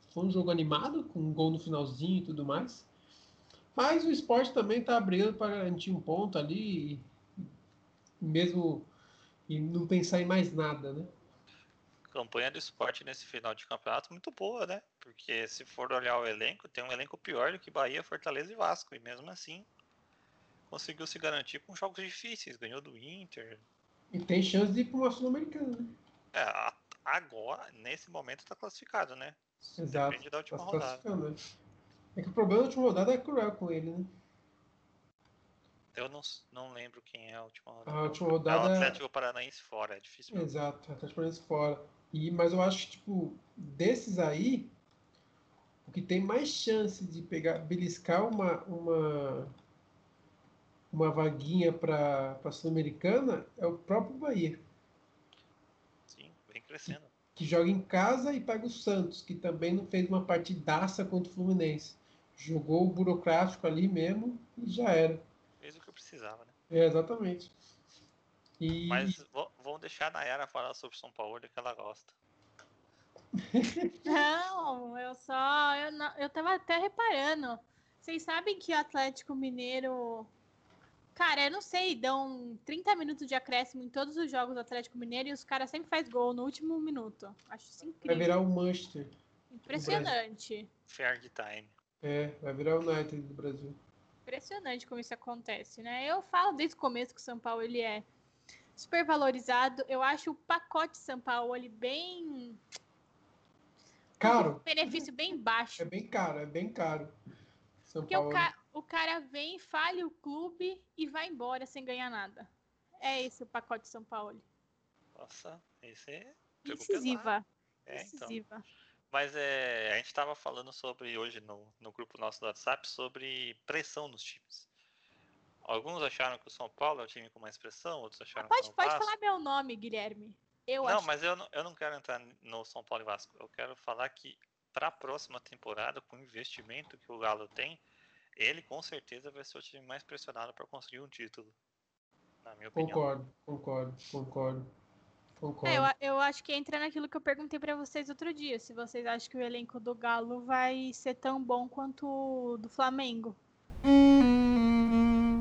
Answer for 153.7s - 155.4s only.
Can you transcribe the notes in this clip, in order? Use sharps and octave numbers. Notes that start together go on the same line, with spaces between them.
C#4
B3
A#3
A#3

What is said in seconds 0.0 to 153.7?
foi um jogo animado, com um gol no finalzinho e tudo mais. Mas o esporte também está brigando para garantir um ponto ali mesmo e não pensar em mais nada, né? Campanha do esporte nesse final de campeonato muito boa, né? Porque se for olhar o elenco, tem um elenco pior do que Bahia, Fortaleza e Vasco. E mesmo assim, conseguiu se garantir com jogos difíceis. Ganhou do Inter. E tem chance de ir para uma Sul-Americana, né? É, agora, nesse momento, está classificado, né? Exato. Depende da última tá rodada. É que o problema da última rodada é cruel com ele, né? Eu não, não lembro quem é a última rodada. A última rodada é o Atlético Paranaense fora, é difícil. Mesmo. Exato, Atlético Paranaense fora. E, mas eu acho que, tipo, desses aí, o que tem mais chance de pegar, beliscar uma, uma, uma vaguinha para a Sul-Americana é o próprio Bahia. Sim, vem crescendo. Que, joga em casa e pega o Santos, que também não fez uma partidaça contra o Fluminense. Jogou o burocrático ali mesmo e já era fez o que eu precisava, né? É, exatamente. E... Mas vamos deixar a Nayara falar sobre São Paulo, que ela gosta. Não, eu só. Eu, não, eu tava até reparando. Vocês sabem que o Atlético Mineiro. Cara, eu não sei, dão 30 minutos de acréscimo em todos os jogos do Atlético Mineiro e os caras sempre faz gol no último minuto. Acho isso incrível. Vai virar o Manchester. Impressionante. Fair time. É, vai virar o United do Brasil impressionante como isso acontece, né? Eu falo desde o começo que o São Paulo ele é super valorizado. Eu acho o pacote São Paulo ele bem caro. Um benefício bem baixo. É bem caro, é bem caro. São Porque Paulo... o, ca... o cara vem, falha o clube e vai embora sem ganhar nada. É esse o pacote São Paulo. Nossa, esse é decisiva. É, decisiva. Então. Mas é, a gente estava falando sobre hoje no, no grupo nosso do WhatsApp sobre pressão nos times. Alguns acharam que o São Paulo é o time com mais pressão, outros acharam pode, que o Pode Vasco... falar meu nome, Guilherme. Eu não, acho... mas eu não, eu não quero entrar no São Paulo e Vasco. Eu quero falar que para a próxima temporada, com o investimento que o Galo tem, ele com certeza vai ser o time mais pressionado para conseguir um título. Na minha opinião. Concordo, concordo, concordo. É, eu, eu, acho que entra naquilo que eu perguntei para vocês outro dia, se vocês acham que o elenco do Galo vai ser tão bom quanto o do Flamengo.